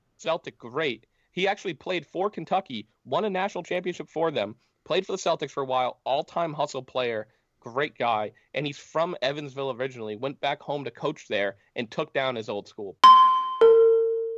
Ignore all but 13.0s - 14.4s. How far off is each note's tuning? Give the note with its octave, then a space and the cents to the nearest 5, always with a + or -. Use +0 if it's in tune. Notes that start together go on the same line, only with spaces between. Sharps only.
C6 -15
A#4 -45